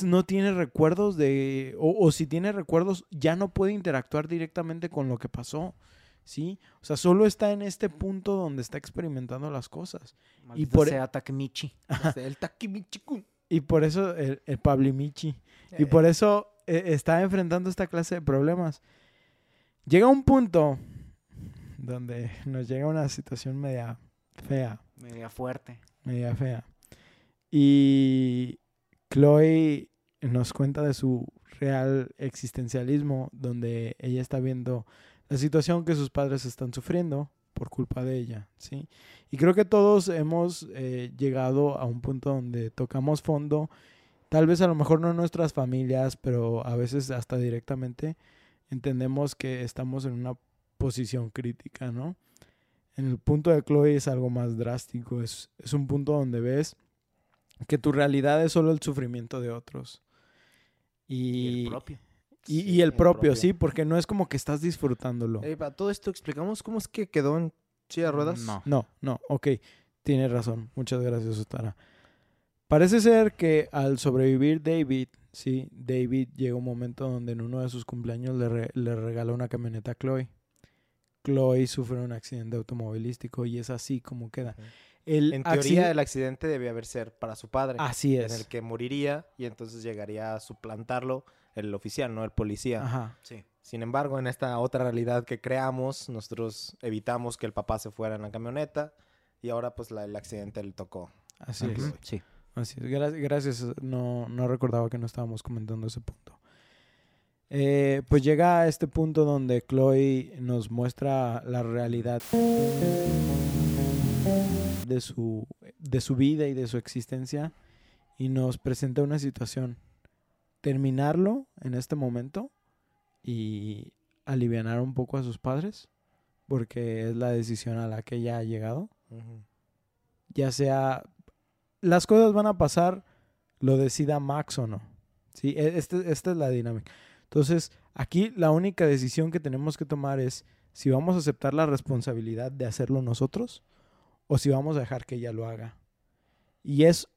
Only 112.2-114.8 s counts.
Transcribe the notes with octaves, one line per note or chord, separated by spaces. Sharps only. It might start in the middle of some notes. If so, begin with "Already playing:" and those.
A#3
C#3
F3
D#2
C#3
D#2
C#3
F1
G3
F2